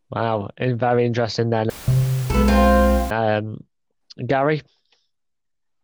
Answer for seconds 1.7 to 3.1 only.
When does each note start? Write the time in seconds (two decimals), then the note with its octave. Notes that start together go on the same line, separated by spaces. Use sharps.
1.88 C3
2.30 B1 G#3 B3 A4
2.48 C4 F4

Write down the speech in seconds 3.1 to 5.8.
Um, Gary,